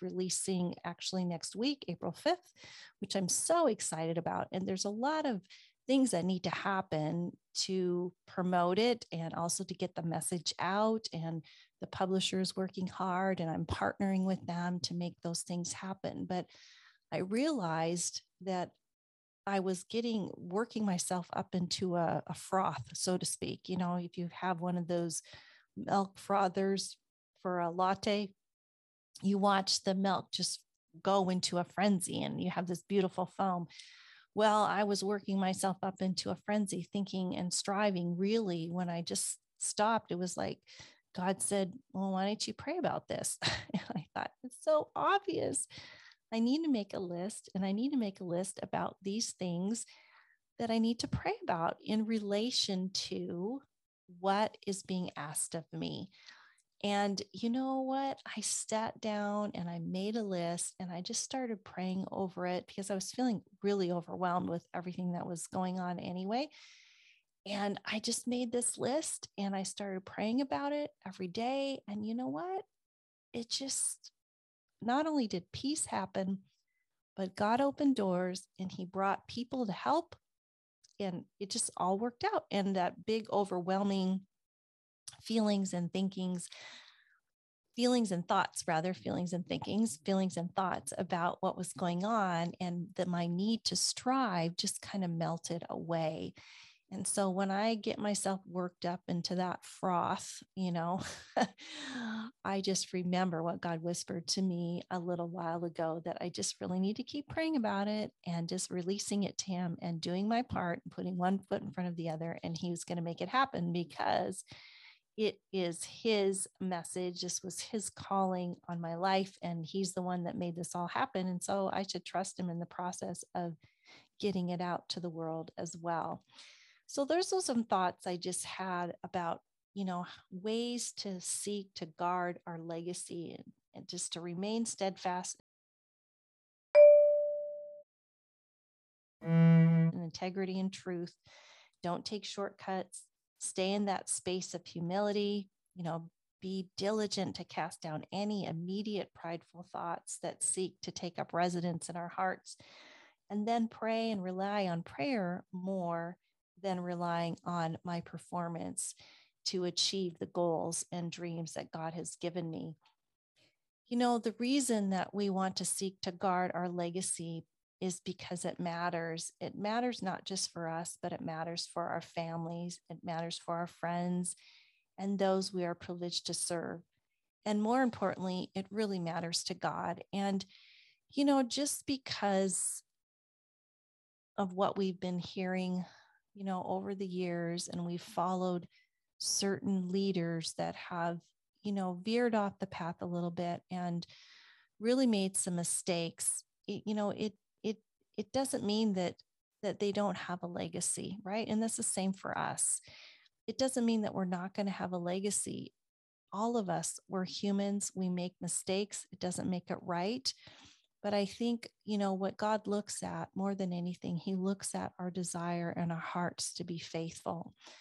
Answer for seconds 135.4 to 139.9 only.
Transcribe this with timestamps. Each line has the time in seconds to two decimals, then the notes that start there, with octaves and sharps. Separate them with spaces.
136.75 D5
139.24 E3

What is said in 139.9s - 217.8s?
in integrity and truth. Don't take shortcuts. Stay in that space of humility, you know, be diligent to cast down any immediate prideful thoughts that seek to take up residence in our hearts. And then pray and rely on prayer more than relying on my performance to achieve the goals and dreams that God has given me. You know, the reason that we want to seek to guard our legacy is because it matters. It matters not just for us, but it matters for our families, it matters for our friends and those we are privileged to serve. And more importantly, it really matters to God. And, you know, just because of what we've been hearing, you know, over the years, and we've followed certain leaders that have, you know, veered off the path a little bit and really made some mistakes. It, you know, it it it doesn't mean that that they don't have a legacy, right? And that's the same for us. It doesn't mean that we're not going to have a legacy. All of us, we're humans, we make mistakes. It doesn't make it right. But I think, you know, what God looks at more than anything, He looks at our desire and our hearts to be faithful.